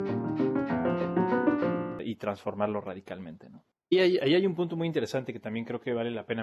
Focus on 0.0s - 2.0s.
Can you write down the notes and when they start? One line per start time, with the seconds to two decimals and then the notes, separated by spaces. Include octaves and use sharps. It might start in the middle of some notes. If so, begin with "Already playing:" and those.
Already playing: D3 G3
0.09 A#2
0.24 D#3
0.39 C3
0.55 C#4
0.70 E2
0.85 F3
1.01 F3
1.17 F#3
1.32 B3
1.47 D4
1.62 F3